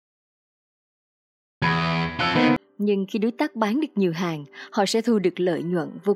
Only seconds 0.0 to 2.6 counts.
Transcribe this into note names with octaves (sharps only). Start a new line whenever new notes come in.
E2 B5 G#6
C4 F4 E6 F#6 C#7
D#3 A#3 B3 C5